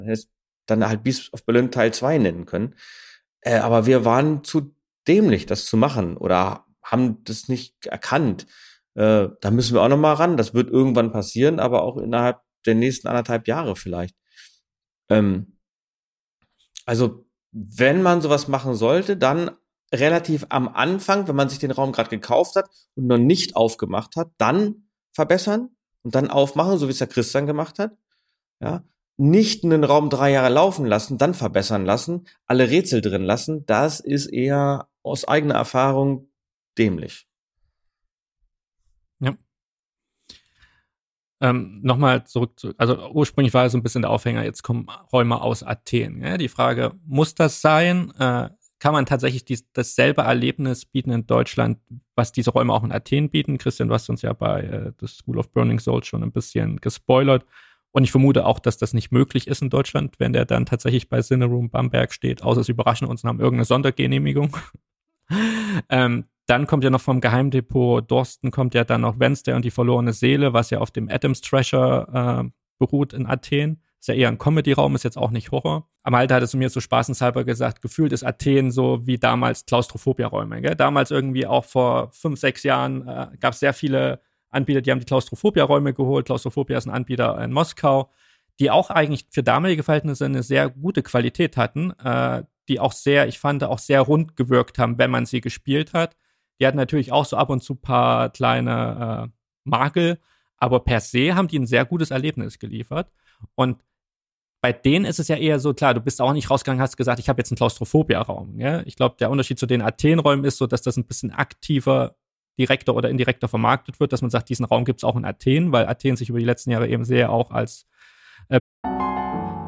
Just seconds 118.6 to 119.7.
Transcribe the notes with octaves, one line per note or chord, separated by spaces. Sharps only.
C2 C3 F#3 F#5 A5
G#5 C6
F#5 A5
F#2 E3 A3